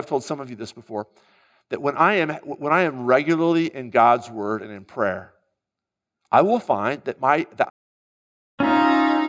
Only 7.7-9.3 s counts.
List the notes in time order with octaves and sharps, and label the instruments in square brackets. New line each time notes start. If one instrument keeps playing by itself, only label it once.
[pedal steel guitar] C#4 F4 E5 [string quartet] D#4